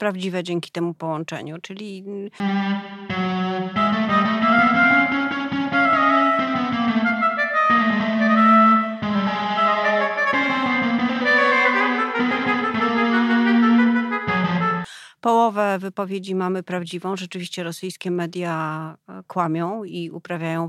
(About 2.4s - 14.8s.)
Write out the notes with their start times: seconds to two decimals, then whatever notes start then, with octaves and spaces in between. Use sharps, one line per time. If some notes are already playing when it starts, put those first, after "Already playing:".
Already playing: G3
3.10 F#3
3.76 G#3 E5
3.92 A3
4.09 G3 D#5
4.25 A3
4.42 A#3 E5
4.53 F5
4.59 B3 E5
4.75 C4 F5
4.91 C#4
5.12 C#4
5.32 C#4
5.53 C#4
5.73 C#4 F5
5.86 E5
5.93 C#4 D#5
6.10 E5
6.39 C4
6.56 B3
6.73 A#3
6.88 A3
7.05 F5
7.22 E5
7.38 D5
7.54 D#5
7.70 A#3
7.81 A3
7.91 G#3
8.00 A3
8.21 D5
8.29 D#5
8.36 E5
9.03 G#3
9.15 G3
9.27 G#3
9.57 E5
9.68 D#5
9.84 D5
10.01 C#5
10.17 D5
10.26 C#5
10.33 C#4 C5
10.50 C4
10.66 B3
10.82 A#3
10.99 B3
11.09 C4
11.21 B3 D5
11.39 C#5
11.52 C5
11.65 B4
11.75 G4
11.81 G#4
11.98 A4
12.14 A#4
12.20 B3
12.31 C4 G#4
12.46 B3 G#4
12.63 A4
12.75 A3
12.80 A#3 A4
12.97 G#4
13.13 F#4
13.29 F#4
13.46 G4
13.62 A4
13.78 B4
13.95 B4
14.11 G#4
14.27 F#3 G#4
14.44 F3
14.61 A4